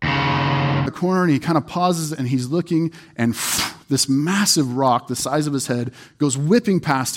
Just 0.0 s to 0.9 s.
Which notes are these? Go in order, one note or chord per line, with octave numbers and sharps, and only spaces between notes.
D#2 C#3